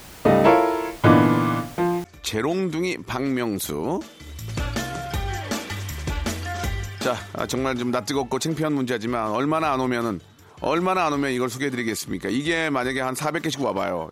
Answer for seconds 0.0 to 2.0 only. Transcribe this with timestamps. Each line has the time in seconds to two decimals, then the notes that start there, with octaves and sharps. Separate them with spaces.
0.25 C#2 G3 A3 D#4 D#5
0.44 E4 F4 A4 A#4 C#5 F5
1.04 A#2 D3 E3 B3 D4 D#4
1.78 F3